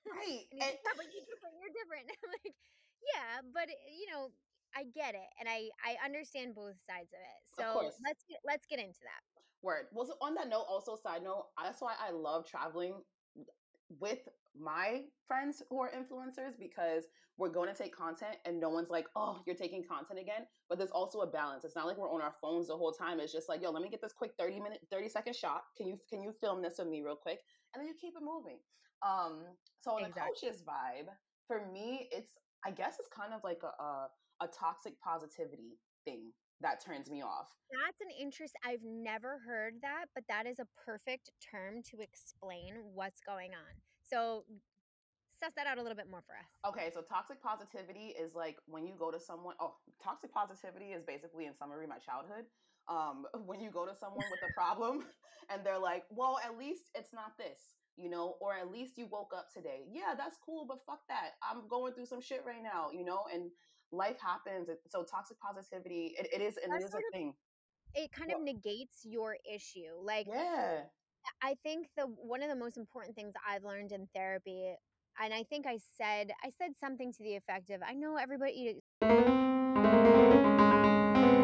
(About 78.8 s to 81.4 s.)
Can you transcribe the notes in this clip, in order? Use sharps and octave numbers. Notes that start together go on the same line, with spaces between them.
A3
A#3
B3
C4
G#3
A3
A#3
A#3
C4
B3
C#4
G#3
G#3
G#3
G#3
C4
B3